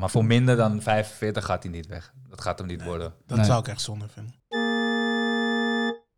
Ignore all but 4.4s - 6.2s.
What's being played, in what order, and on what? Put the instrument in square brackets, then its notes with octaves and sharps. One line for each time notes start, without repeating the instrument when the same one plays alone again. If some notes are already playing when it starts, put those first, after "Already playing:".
[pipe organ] A#3 G#4 A6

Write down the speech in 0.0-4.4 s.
Maar voor minder dan 45 gaat hij niet weg. Dat gaat hem niet worden. Dat Nee. zou ik echt zonde vinden.